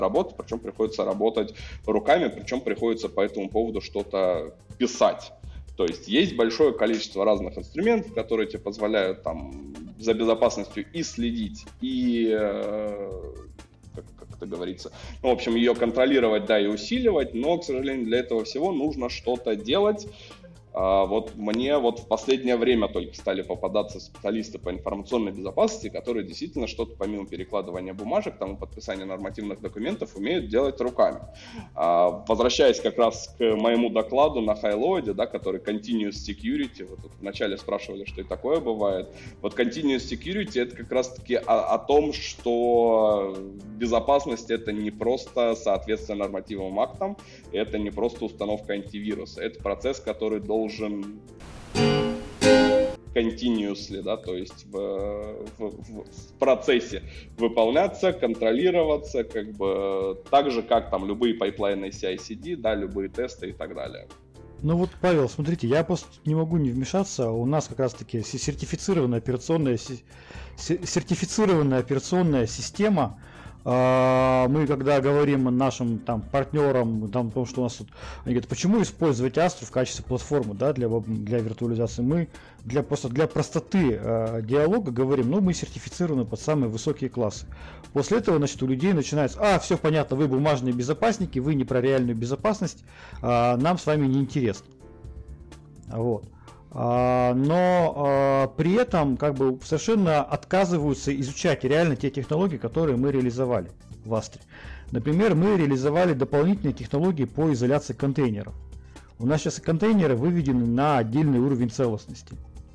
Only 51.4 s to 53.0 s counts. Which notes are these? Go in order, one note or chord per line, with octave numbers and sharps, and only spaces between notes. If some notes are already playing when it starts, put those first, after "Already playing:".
D3 F3 A#3 D4 G#4
G#3 C4 D#4 G#4